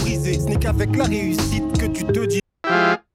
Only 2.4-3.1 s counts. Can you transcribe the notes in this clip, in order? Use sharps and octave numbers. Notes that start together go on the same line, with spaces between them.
F3 G#3 E4 F4 G4